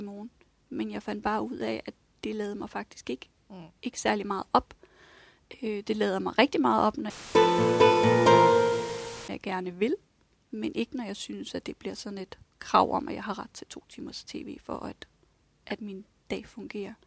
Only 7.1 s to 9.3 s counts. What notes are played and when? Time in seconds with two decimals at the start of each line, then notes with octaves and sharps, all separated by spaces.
7.35 F3 A4 B4
7.58 A#2
7.80 F3 A4 B4
8.03 A#2
8.26 E3 A#4 C5